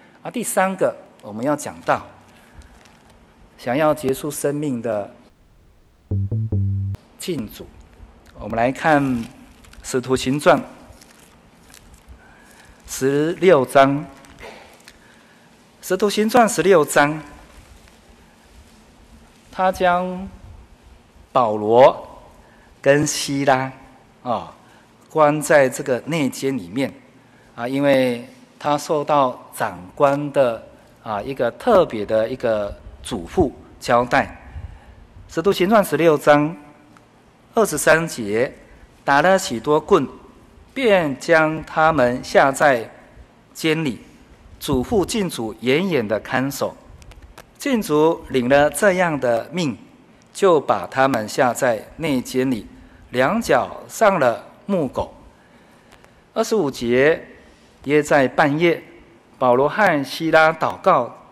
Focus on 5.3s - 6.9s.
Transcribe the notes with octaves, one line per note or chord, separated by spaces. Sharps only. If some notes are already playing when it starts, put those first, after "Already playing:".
G2
A2
G2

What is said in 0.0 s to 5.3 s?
啊，第三个我们要讲到，想要结束生命的